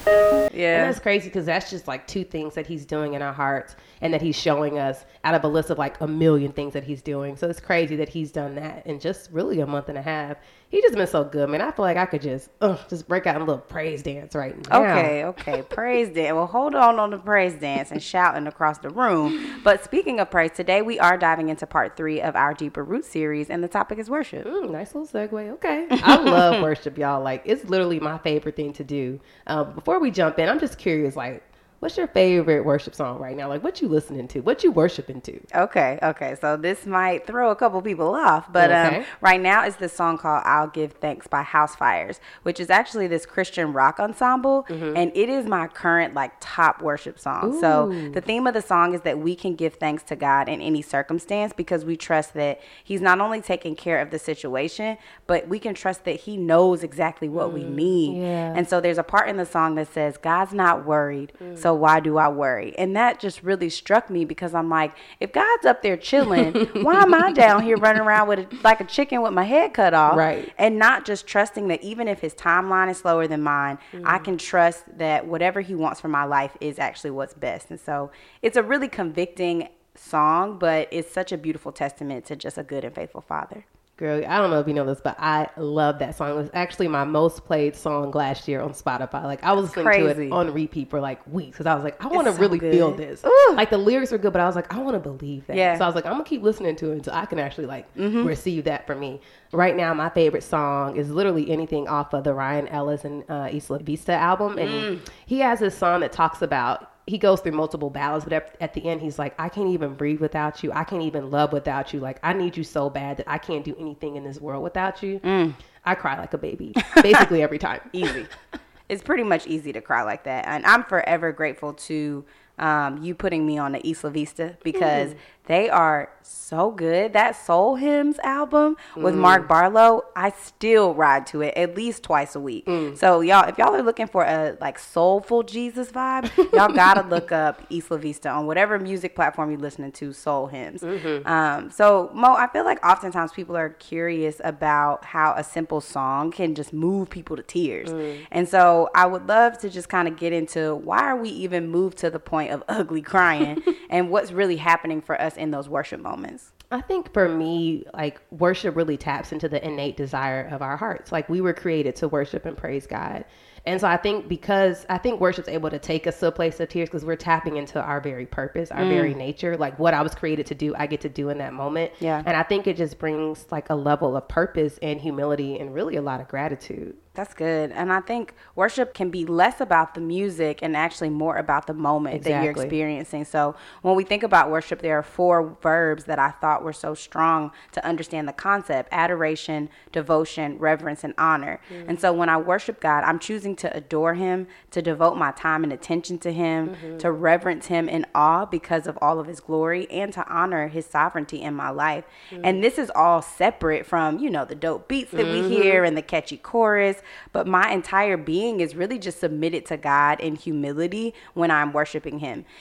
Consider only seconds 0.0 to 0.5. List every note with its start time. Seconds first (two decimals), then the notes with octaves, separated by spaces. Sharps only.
0.07 G#4 D#5
0.32 C#4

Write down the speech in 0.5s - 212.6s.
Yeah. And that's crazy because that's just like two things that he's doing in our hearts and that he's showing us out of a list of like a million things that he's doing. So it's crazy that he's done that in just really a month and a half he just been so good, man. I feel like I could just uh, just break out a little praise dance right now. Okay, okay, praise dance. Well, hold on on the praise dance and shouting across the room. But speaking of praise, today we are diving into part three of our Deeper Root series, and the topic is worship. Ooh, nice little segue. Okay, I love worship, y'all. Like it's literally my favorite thing to do. Um, before we jump in, I'm just curious, like What's your favorite worship song right now? Like what you listening to? What you worshiping to? Okay, okay. So this might throw a couple people off, but um, okay. um, right now is this song called "I'll Give Thanks" by Housefires, which is actually this Christian rock ensemble, mm-hmm. and it is my current like top worship song. Ooh. So the theme of the song is that we can give thanks to God in any circumstance because we trust that He's not only taking care of the situation, but we can trust that He knows exactly what mm. we need. Yeah. And so there's a part in the song that says, "God's not worried." Mm. So why do I worry? And that just really struck me because I'm like, if God's up there chilling, why am I down here running around with a, like a chicken with my head cut off? Right. And not just trusting that even if his timeline is slower than mine, mm-hmm. I can trust that whatever he wants for my life is actually what's best. And so it's a really convicting song, but it's such a beautiful testament to just a good and faithful father. Girl, I don't know if you know this, but I love that song. It was actually my most played song last year on Spotify. Like I was listening Crazy. to it on repeat for like weeks because I was like, I want to so really good. feel this. Ooh. Like the lyrics were good, but I was like, I want to believe that. Yeah. So I was like, I'm gonna keep listening to it until I can actually like mm-hmm. receive that for me. Right now, my favorite song is literally anything off of the Ryan Ellis and uh, Isla Vista album, and mm. he has this song that talks about he goes through multiple battles, but at, at, the end, he's like, I can't even breathe without you. I can't even love without you. Like, I need you so bad that I can't do anything in this world without you. Mm. I cry like a baby, basically every time. Easy. it's pretty much easy to cry like that. And I'm forever grateful to um, you putting me on the Isla Vista because mm. They are so good. That Soul Hymns album with mm. Mark Barlow, I still ride to it at least twice a week. Mm. So y'all, if y'all are looking for a like soulful Jesus vibe, y'all gotta look up Isla Vista on whatever music platform you're listening to. Soul Hymns. Mm-hmm. Um, so Mo, I feel like oftentimes people are curious about how a simple song can just move people to tears, mm. and so I would love to just kind of get into why are we even moved to the point point of ugly crying and what's really happening for us in those worship moments? I think for me, like worship really taps into the innate desire of our hearts. Like we were created to worship and praise God. And so I think because I think worship's able to take us to a place of tears because we're tapping into our very purpose, our mm. very nature. Like what I was created to do, I get to do in that moment. Yeah. And I think it just brings like a level of purpose and humility and really a lot of gratitude. That's good. And I think worship can be less about the music and actually more about the moment exactly. that you're experiencing. So when we think about worship, there are four verbs that I thought were so strong to understand the concept adoration, devotion, reverence, and honor. Mm-hmm. And so when I worship God, I'm choosing to adore Him, to devote my time and attention to Him, mm-hmm. to reverence Him in awe because of all of His glory, and to honor His sovereignty in my life. Mm-hmm. And this is all separate from, you know, the dope beats that we mm-hmm. hear and the catchy chorus but my entire being is really just submitted to God in humility when I'm worshiping Him.